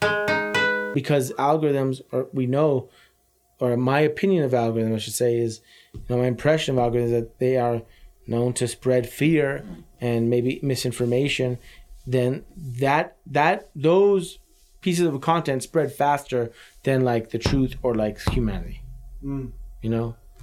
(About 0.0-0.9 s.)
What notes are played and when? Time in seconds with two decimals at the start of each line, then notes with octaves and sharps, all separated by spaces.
0.02 G#3
0.28 D#4
0.54 B4